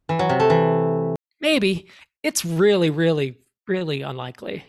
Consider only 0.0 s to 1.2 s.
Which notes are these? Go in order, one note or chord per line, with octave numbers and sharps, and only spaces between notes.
E3
F#3
C3
A3
E3